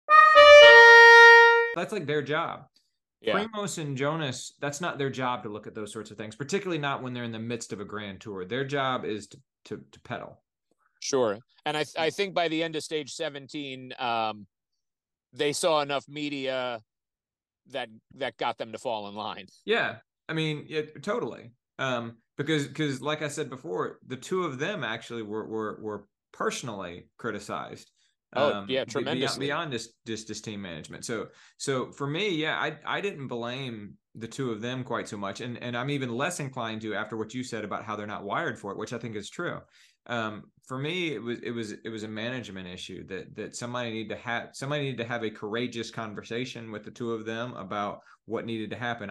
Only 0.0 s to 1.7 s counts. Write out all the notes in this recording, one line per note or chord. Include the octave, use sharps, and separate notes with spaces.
D#5
D5
A#4